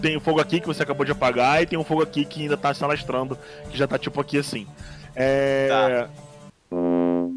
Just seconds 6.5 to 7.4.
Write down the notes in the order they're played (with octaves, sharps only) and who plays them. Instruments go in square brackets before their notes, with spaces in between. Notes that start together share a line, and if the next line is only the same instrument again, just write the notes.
[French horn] F2 [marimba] C4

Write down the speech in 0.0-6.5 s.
tem um fogo aqui que você acabou de apagar e tem um fogo aqui que ainda tá se alastrando, que já tá tipo aqui assim. É.